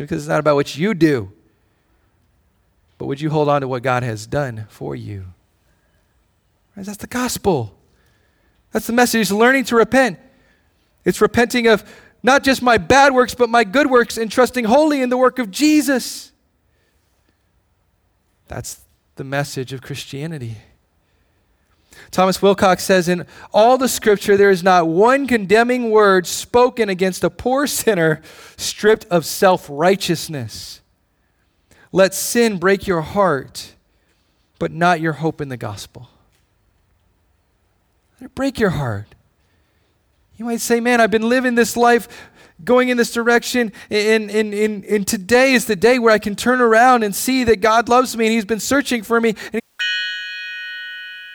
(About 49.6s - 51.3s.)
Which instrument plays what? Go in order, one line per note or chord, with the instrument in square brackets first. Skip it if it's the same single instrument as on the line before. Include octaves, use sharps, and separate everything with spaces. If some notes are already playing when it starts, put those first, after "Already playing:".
[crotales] F#6 G#6 A#6 D#7 F#7 G7